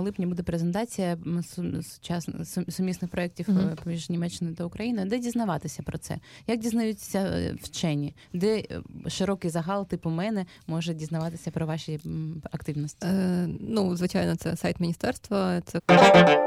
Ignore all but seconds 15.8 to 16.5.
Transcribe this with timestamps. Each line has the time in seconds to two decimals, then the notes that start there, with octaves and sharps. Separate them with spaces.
15.89 D3 F3
15.97 C4
16.01 G3 A#3
16.14 F3 A3
16.27 D3